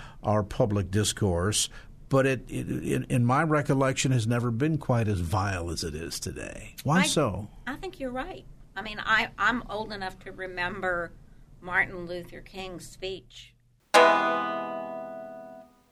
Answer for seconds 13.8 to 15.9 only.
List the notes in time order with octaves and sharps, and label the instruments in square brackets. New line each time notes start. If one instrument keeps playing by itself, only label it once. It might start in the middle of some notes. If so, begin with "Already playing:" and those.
[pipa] C3 E3 G#3 B3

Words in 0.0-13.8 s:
our public discourse. But it, it in, in, my recollection, has never been quite as vile as it is today. Why I, so? I think you're right. I mean, I, I'm old enough to remember Martin Luther King's speech